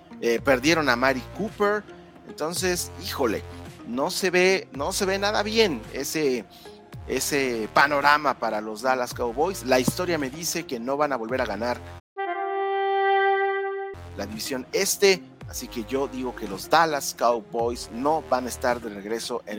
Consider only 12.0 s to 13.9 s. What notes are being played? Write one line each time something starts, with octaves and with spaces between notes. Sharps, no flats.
G4
F4
G4